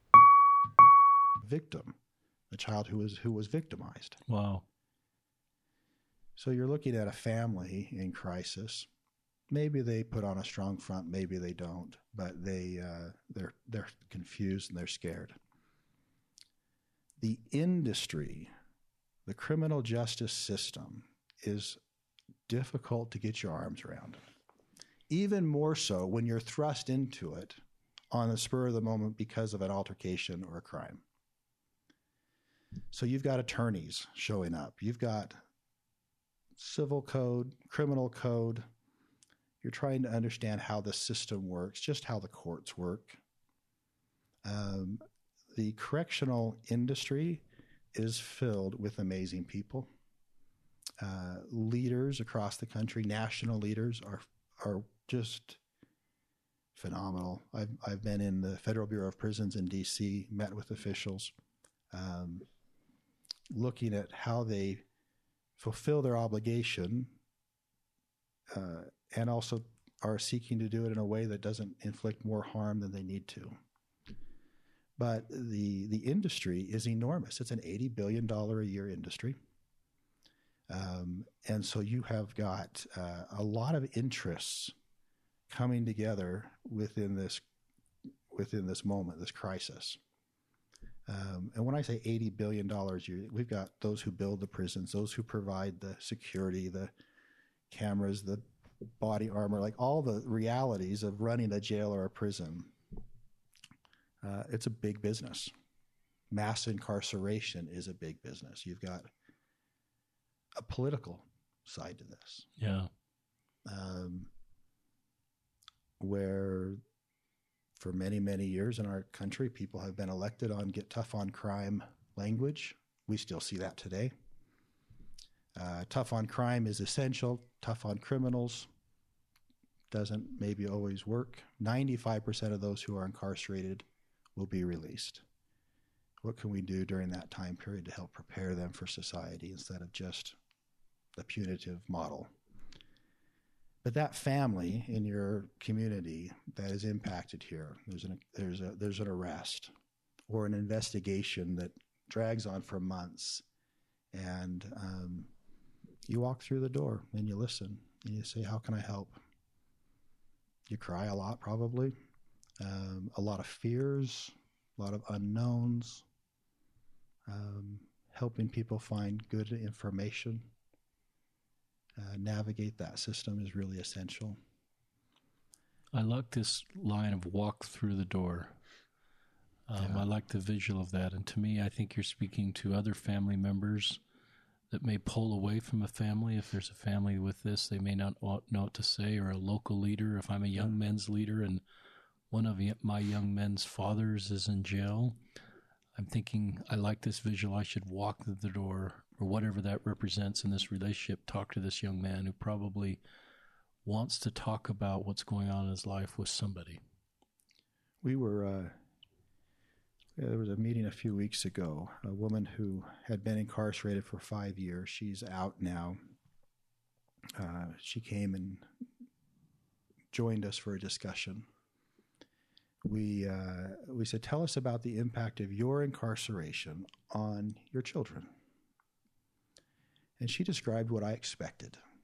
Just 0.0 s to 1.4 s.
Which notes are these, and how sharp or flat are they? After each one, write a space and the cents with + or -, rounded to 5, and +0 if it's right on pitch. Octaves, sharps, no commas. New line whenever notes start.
C#6 +30
C#6 +20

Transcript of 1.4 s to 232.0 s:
victim, a child who was who was victimized. Wow. So you're looking at a family in crisis. Maybe they put on a strong front, maybe they don't, but they uh, they're they're confused and they're scared. The industry, the criminal justice system, is difficult to get your arms around. Even more so when you're thrust into it on the spur of the moment because of an altercation or a crime. So you've got attorneys showing up. You've got civil code, criminal code. You're trying to understand how the system works, just how the courts work. Um, the correctional industry is filled with amazing people. Uh, leaders across the country, national leaders, are are just phenomenal. I've I've been in the Federal Bureau of Prisons in D.C., met with officials, um, looking at how they fulfill their obligation, uh, and also are seeking to do it in a way that doesn't inflict more harm than they need to. But the the industry is enormous. It's an eighty billion dollar a year industry. Um, and so you have got uh, a lot of interests coming together within this within this moment, this crisis. Um, and when I say eighty billion dollars, we've got those who build the prisons, those who provide the security, the cameras, the body armor, like all the realities of running a jail or a prison. Uh, it's a big business. Mass incarceration is a big business. You've got a political side to this. Yeah. Um, where for many, many years in our country, people have been elected on get tough on crime language. We still see that today. Uh, tough on crime is essential, tough on criminals doesn't maybe always work. 95% of those who are incarcerated will be released. What can we do during that time period to help prepare them for society instead of just the punitive model. But that family in your community that is impacted here, there's an there's a there's an arrest or an investigation that drags on for months, and um, you walk through the door and you listen and you say, "How can I help?" You cry a lot, probably, um, a lot of fears, a lot of unknowns. Um, helping people find good information uh, navigate that system is really essential. I like this line of walk through the door. Um, yeah. I like the visual of that. And to me, I think you're speaking to other family members that may pull away from a family. If there's a family with this, they may not know what to say, or a local leader. If I'm a young men's leader and one of my young men's fathers is in jail, I'm thinking, I like this visual. I should walk through the door or whatever that represents in this relationship, talk to this young man who probably wants to talk about what's going on in his life with somebody. We were, uh, there was a meeting a few weeks ago. A woman who had been incarcerated for five years, she's out now. Uh, she came and joined us for a discussion. We uh, we said, "Tell us about the impact of your incarceration on your children." And she described what I expected.